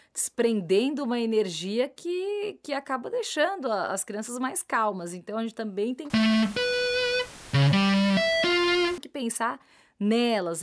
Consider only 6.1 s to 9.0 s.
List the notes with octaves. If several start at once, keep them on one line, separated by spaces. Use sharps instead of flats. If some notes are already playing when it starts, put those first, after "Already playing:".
A3
B4
C#3
G3
E5
F4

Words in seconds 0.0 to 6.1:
desprendendo uma energia que, que acaba deixando as crianças mais calmas. Então a gente também tem